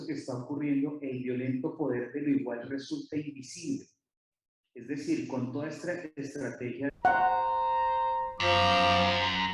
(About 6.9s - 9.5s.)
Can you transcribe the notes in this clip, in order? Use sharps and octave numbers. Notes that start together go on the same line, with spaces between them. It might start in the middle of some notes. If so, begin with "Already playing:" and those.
C5 F#5 A#5
F#2 F3 B3 D6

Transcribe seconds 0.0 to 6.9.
que está ocurriendo, el violento poder de lo igual resulta invisible. Es decir, con toda esta estrategia